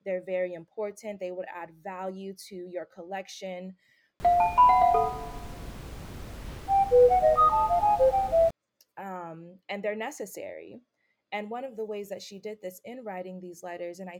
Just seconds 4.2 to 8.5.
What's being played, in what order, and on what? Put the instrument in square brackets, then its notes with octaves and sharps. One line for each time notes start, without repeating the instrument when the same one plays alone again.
[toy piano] F5
A5
B5
F#5
F5
A4
[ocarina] G5
B4
F#5
D#5
D#6
A5
F5
G#5
C5
G5
E5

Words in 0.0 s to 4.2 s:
They're very important. They would add value to your collection